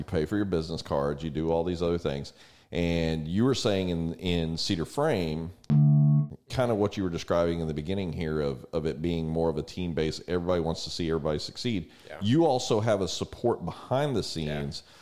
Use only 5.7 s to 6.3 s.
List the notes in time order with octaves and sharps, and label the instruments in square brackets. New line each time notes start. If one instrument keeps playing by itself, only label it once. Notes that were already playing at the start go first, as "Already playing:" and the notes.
Already playing: [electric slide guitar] D3 A3